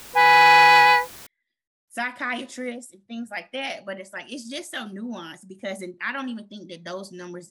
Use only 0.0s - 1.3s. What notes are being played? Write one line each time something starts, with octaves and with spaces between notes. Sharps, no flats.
B4 G#5